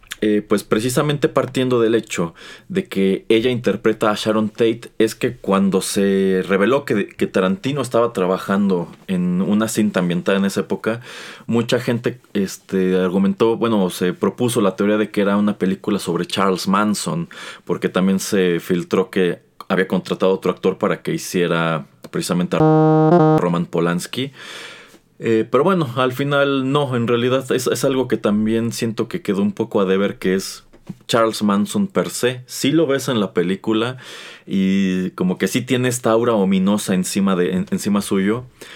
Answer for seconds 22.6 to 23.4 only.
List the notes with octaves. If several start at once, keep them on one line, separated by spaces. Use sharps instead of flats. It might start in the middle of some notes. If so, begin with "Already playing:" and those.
Already playing: D#3
F3
D#3